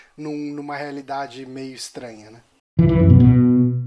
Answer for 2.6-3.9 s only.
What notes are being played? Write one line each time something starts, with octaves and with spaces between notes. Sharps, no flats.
E3
E3
F#2
B2
B2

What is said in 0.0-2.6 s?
num, numa realidade meio estranha, né?